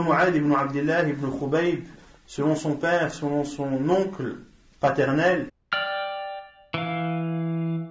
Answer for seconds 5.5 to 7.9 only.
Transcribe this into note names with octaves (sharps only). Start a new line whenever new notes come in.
D5 G5 F6
E3 F5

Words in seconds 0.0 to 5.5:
Mu'ad ibn Abdullah ibn Khubayb, selon son père, selon son oncle paternel,